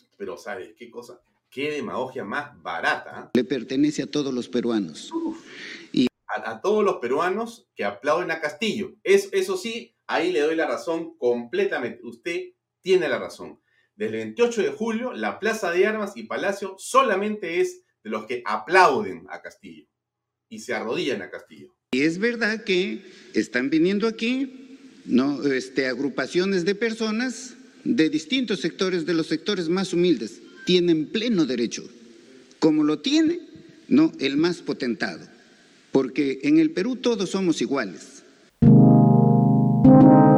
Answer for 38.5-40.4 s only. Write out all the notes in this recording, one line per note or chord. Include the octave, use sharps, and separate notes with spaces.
C3 D#3 G#3 A#3
D3 G#3 C4
C4 D#4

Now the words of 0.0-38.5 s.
Pero ¿sabes qué cosa? Qué demagogia más barata. ¿ah? Le pertenece a todos los peruanos. y a, todos los peruanos que aplauden a Castillo. Es, eso sí, ahí le doy la razón completamente. Usted tiene la razón. Desde el 28 de julio, la Plaza de Armas y Palacio solamente es de los que aplauden a Castillo y se arrodillan a Castillo. Y es verdad que están viniendo aquí ¿no? este, agrupaciones de personas de distintos sectores, de los sectores más humildes. Tienen pleno derecho, como lo tiene ¿no? el más potentado. Porque en el Perú todos somos iguales.